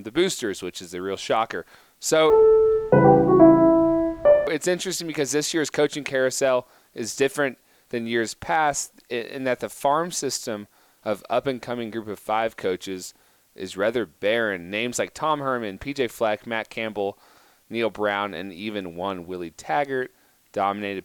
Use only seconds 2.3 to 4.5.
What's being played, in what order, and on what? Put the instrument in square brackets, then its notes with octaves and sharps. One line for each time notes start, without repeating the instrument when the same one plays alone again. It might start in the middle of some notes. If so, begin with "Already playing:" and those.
Already playing: [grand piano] A4
C#3 E3 G3 B4
G4
G4
F#4
E4
D5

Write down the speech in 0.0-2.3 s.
the boosters, which is the real shocker. So